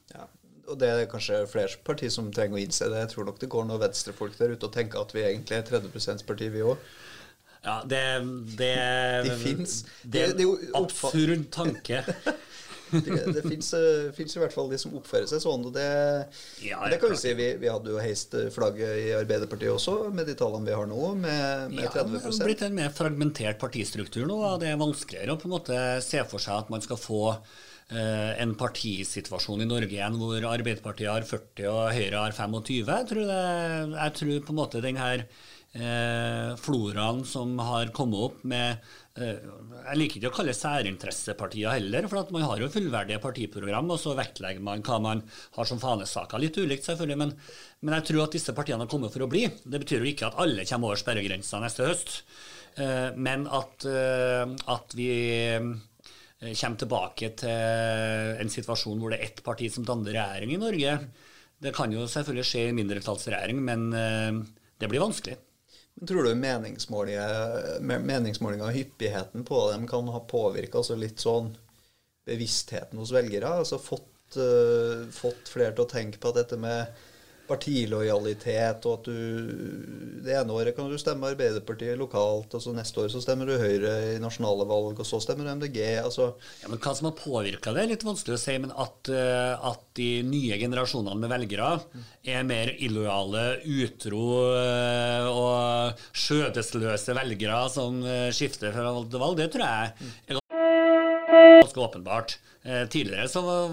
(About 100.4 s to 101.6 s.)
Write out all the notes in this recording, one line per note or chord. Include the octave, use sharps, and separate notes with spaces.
E4
E4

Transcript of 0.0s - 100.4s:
Ja, og det er kanskje flere partier som trenger å innse det. Jeg tror nok det går noen venstrefolk der ute og tenker at vi egentlig er 30 %-parti, vi òg. Ja, det, det, De fins. Det er en absurd tanke. det det fins i hvert fall de som oppfører seg sånn. og Det, ja, det kan vi si. Vi, vi, hadde jo heist flagget i Arbeiderpartiet også, med de tallene vi har nå, med, med 30 Ja, Det er blitt en mer fragmentert partistruktur nå. og Det er vanskeligere å på en måte se for seg at man skal få eh, en partisituasjon i Norge igjen hvor Arbeiderpartiet har 40 og Høyre har 25. Jeg tror, det, jeg tror på en måte den her eh, floraen som har kommet opp med eh, Jeg liker ikke å kalle særinteressepartier heller, for man har jo fullverdige partiprogram, og så vektlegger man hva man har som fanesaker. Litt ulikt, selvfølgelig, men, men, jeg tror at disse partiene har kommet for å bli. Det betyr jo ikke at alle kommer over sperregrensa neste høst, eh, men at, eh, at vi eh, kommer tilbake til en situasjon hvor det er ett parti som danner regjering i Norge. Det kan jo selvfølgelig skje i mindretallsregjering, men eh, det blir vanskelig. Tror du meningsmålinger og hyppigheten på dem kan ha påvirka altså litt sånn bevisstheten hos velgere? Altså fått, uh, fått flere til å tenke på at dette med partilojalitet, og at du Det ene året kan du stemme Arbeiderpartiet lokalt, og så neste år så stemmer du Høyre i nasjonale valg, og så stemmer du MDG. altså... Ja, men Hva som har påvirka det, er litt vanskelig å si. Men at, eh, at de nye generasjonene med velgere er mer illojale, utro eh, og skjødesløse velgere som eh, skifter fra valg til valg, det tror jeg er